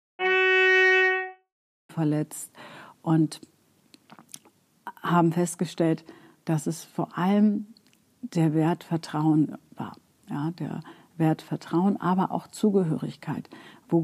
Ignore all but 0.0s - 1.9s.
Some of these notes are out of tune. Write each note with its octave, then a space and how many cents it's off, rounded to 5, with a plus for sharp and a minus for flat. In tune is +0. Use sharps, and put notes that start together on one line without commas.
F#4 +20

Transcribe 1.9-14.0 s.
verletzt und haben festgestellt, dass es vor allem der Wert Vertrauen war. Ja, der Wert Vertrauen, aber auch Zugehörigkeit. Wo